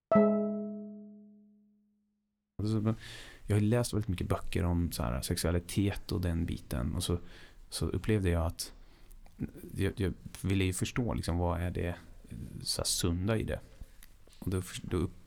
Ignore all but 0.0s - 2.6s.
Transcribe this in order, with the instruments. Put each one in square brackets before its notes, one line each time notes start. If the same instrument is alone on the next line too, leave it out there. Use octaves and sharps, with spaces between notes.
[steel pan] G#3 E5